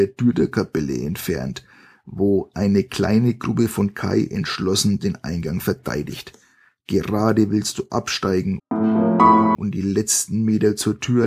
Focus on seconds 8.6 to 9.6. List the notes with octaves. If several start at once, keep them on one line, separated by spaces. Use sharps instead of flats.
A2
F3 A#3 C#4
A2 B5 C#6